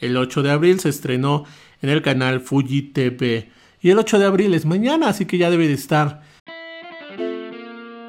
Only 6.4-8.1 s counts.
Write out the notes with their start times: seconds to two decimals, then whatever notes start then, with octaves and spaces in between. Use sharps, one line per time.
6.48 E4
6.83 F4
6.92 E4
7.01 D4
7.09 G3
7.17 A3 C4 F4 A4 E5
7.52 A#3